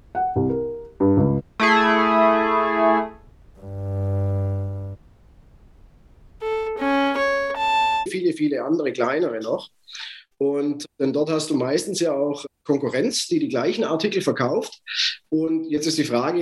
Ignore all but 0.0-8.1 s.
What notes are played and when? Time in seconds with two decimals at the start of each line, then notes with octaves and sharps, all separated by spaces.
0.15 F#5
0.36 C2
0.49 A#4
1.00 G2
1.17 C#2
1.60 A3 E4 G#4
3.59 G2
6.42 A4
6.78 C#4
7.17 C#5
7.57 A5